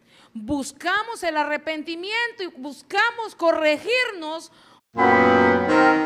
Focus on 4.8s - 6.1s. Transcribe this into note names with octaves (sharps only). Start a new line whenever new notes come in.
F#2 A#2 F#3 B3 G5 B5
D#3 C4 A#4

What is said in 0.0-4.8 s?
Buscamos el arrepentimiento y buscamos corregirnos